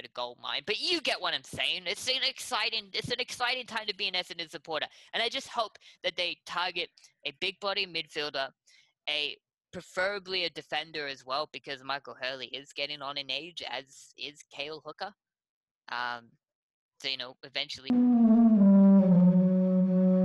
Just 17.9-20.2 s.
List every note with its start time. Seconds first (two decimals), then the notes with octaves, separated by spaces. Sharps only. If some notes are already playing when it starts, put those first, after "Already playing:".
Already playing: B3
18.13 A#3
18.24 A3
18.35 A#3
18.45 A3
18.56 G3
18.99 F#3
19.10 F3
19.20 F#3
19.84 F#3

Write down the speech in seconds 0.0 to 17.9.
of gold mine, but you get what I'm saying. It's an exciting, it's an exciting time to be an Essendon supporter, and I just hope that they target a big body midfielder, a preferably a defender as well, because Michael Hurley is getting on in age, as is Cale Hooker. Um, so you know, eventually